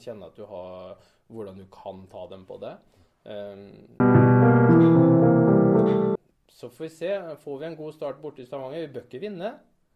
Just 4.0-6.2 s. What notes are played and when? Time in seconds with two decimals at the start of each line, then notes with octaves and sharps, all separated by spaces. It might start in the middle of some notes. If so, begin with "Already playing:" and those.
Already playing: B2 G3
4.14 B2
4.42 A#3
4.69 E3
4.95 C3
5.22 A#3
5.47 G3
5.75 A3